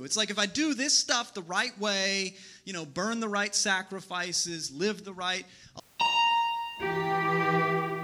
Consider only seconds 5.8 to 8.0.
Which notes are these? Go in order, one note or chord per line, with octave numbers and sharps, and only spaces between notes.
A#5
E3 G4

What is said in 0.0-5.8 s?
It's like if I do this stuff the right way, you know, burn the right sacrifices, live the right